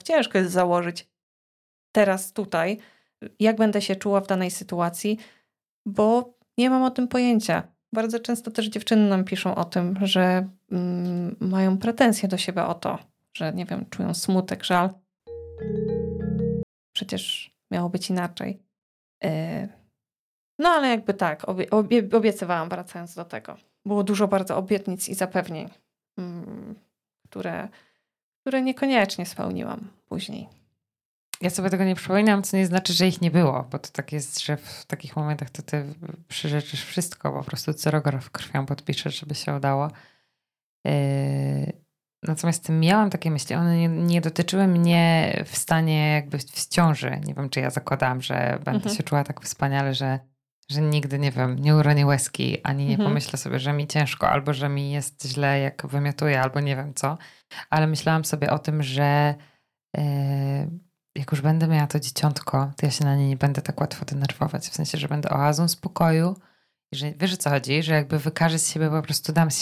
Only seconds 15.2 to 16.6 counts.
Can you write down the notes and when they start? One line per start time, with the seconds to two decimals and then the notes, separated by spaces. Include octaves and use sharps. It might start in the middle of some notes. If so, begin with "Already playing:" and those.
15.27 E2 A#4
15.58 C#3 F3 G#3 A4
15.68 G#4
15.76 A4
15.88 E2 A#4
16.20 C#3 F3 G#3
16.39 A#4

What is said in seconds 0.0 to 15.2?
Ciężko jest założyć teraz tutaj, jak będę się czuła w danej sytuacji, bo nie mam o tym pojęcia. Bardzo często też dziewczyny nam piszą o tym, że mm, mają pretensje do siebie o to, że nie wiem, czują smutek, żal.